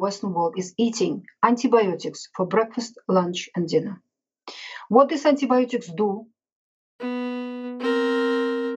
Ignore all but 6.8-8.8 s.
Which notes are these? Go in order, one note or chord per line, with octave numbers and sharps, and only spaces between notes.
B3
C4 A#4